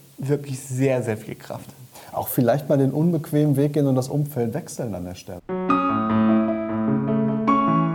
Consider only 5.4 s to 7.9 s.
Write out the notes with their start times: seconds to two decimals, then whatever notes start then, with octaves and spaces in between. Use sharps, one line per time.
5.49 F#3
5.69 C#4 D#6
5.89 A2
6.10 A2
6.29 E4
6.48 E4
6.69 A2
6.88 C#3
7.08 A3
7.28 A3
7.47 C#4 C#6
7.68 E3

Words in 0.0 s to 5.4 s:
wirklich sehr, sehr viel Kraft. Auch vielleicht mal den unbequemen Weg gehen und das Umfeld wechseln an der Stelle.